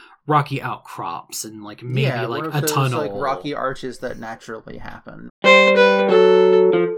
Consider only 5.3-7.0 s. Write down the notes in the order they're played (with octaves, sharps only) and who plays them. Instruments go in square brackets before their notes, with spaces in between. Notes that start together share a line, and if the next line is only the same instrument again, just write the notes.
[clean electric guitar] G3 [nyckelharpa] C5
[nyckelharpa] B4
[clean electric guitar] F#3 [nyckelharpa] A4
[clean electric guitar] F3